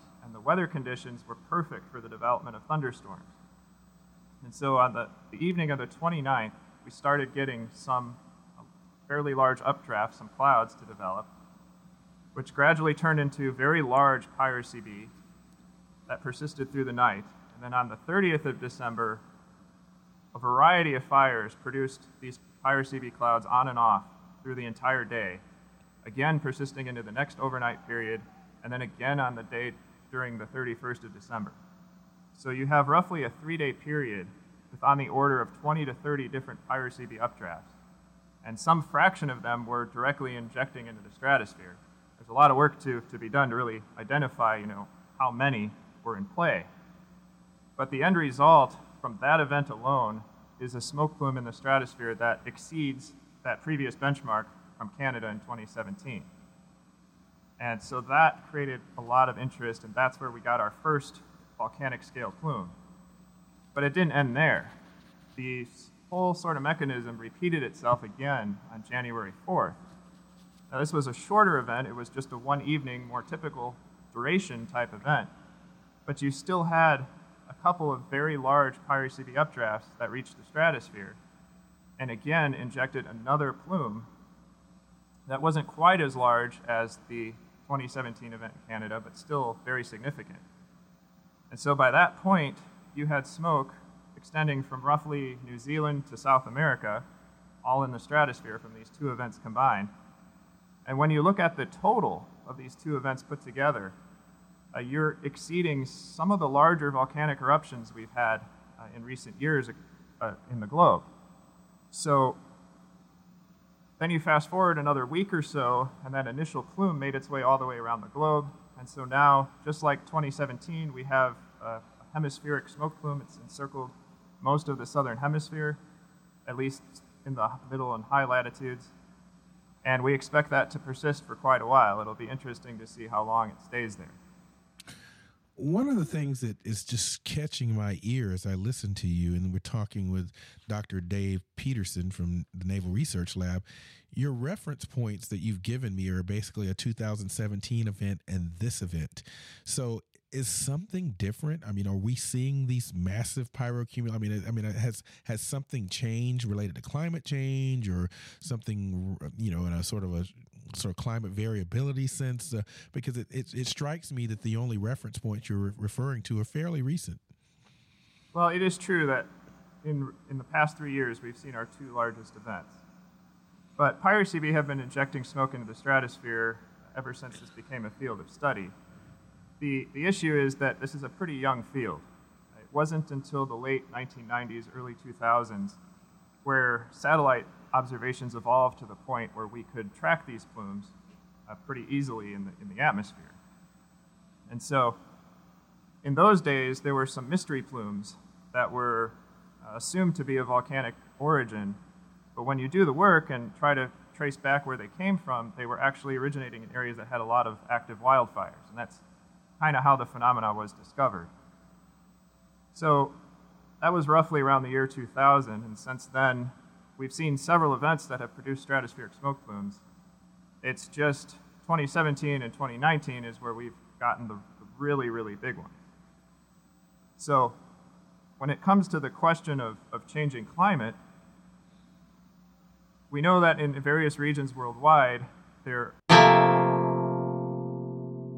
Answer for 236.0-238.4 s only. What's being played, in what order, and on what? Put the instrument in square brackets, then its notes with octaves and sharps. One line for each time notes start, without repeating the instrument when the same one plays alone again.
[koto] C3 F3 A3 A#3 E5 G#5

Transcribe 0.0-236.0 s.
and the weather conditions were perfect for the development of thunderstorms. And so on the, the evening of the 29th, we started getting some fairly large updrafts, some clouds to develop. Which gradually turned into very large Pyro-CB that persisted through the night. And then on the 30th of December, a variety of fires produced these Pyro-CB clouds on and off through the entire day, again persisting into the next overnight period, and then again on the day during the 31st of December. So you have roughly a three-day period with on the order of 20 to 30 different Pyro-CB updrafts. And some fraction of them were directly injecting into the stratosphere. There's a lot of work to, to be done to really identify, you know, how many were in play. But the end result from that event alone is a smoke plume in the stratosphere that exceeds that previous benchmark from Canada in 2017. And so that created a lot of interest, and that's where we got our first volcanic scale plume. But it didn't end there. The whole sort of mechanism repeated itself again on January 4th. Now, this was a shorter event, it was just a one evening, more typical duration type event. But you still had a couple of very large Pyro-CB updrafts that reached the stratosphere, and again injected another plume that wasn't quite as large as the 2017 event in Canada, but still very significant. And so by that point, you had smoke extending from roughly New Zealand to South America, all in the stratosphere from these two events combined. And when you look at the total of these two events put together, uh, you're exceeding some of the larger volcanic eruptions we've had uh, in recent years uh, in the globe. So then you fast forward another week or so, and that initial plume made its way all the way around the globe. And so now, just like 2017, we have a hemispheric smoke plume. It's encircled most of the southern hemisphere, at least in the middle and high latitudes. And we expect that to persist for quite a while. It'll be interesting to see how long it stays there one of the things that is just catching my ear as I listen to you, and we're talking with Dr. Dave Peterson from the Naval Research Lab, your reference points that you've given me are basically a 2017 event and this event. So is something different? I mean, are we seeing these massive pyrocumuli? I mean, I mean, has has something changed related to climate change or something, you know, in a sort of a sort of climate variability sense? Uh, because it, it, it strikes me that the only reference points you're referring to are fairly recent. Well, it is true that in in the past three years we've seen our two largest events, but Pyro-CB have been injecting smoke into the stratosphere ever since this became a field of study the, the issue is that this is a pretty young field. It wasn't until the late 1990s, early 2000s, where satellite observations evolved to the point where we could track these plumes uh, pretty easily in the, in the atmosphere. And so, in those days, there were some mystery plumes that were uh, assumed to be of volcanic origin, but when you do the work and try to trace back where they came from, they were actually originating in areas that had a lot of active wildfires. And that's kind of how the phenomena was discovered. So that was roughly around the year 2000, and since then, we've seen several events that have produced stratospheric smoke plumes. It's just 2017 and 2019 is where we've gotten the, really, really big ones. So when it comes to the question of, of changing climate, we know that in various regions worldwide, there